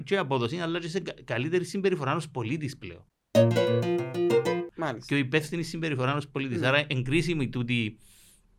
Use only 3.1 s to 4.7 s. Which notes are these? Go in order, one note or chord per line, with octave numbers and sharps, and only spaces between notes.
A#2 C#5 D#5
F3
B4 C#5
A#2
F3
C3
F3
C3 A#4 C5
F3 A4 B4